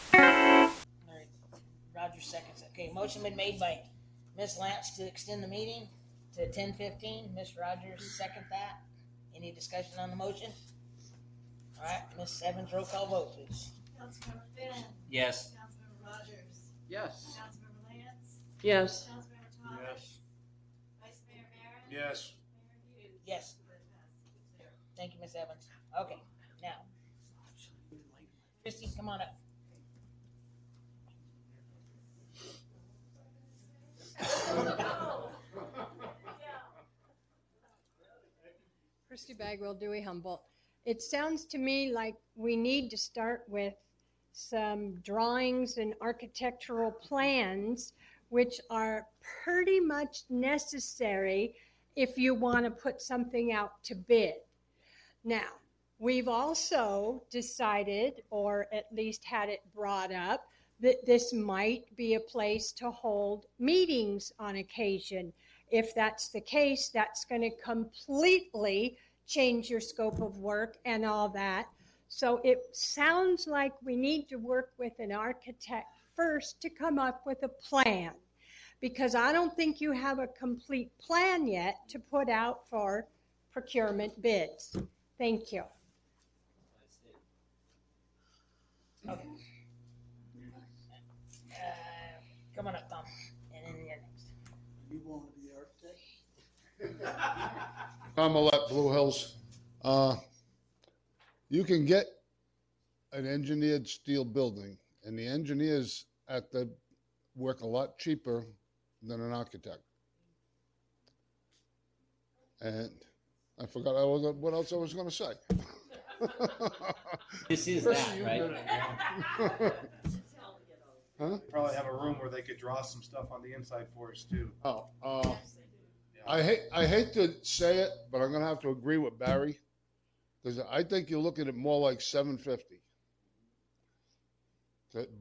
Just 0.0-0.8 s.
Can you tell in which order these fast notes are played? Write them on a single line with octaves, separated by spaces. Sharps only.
F#4 C#4 C5 E4 A4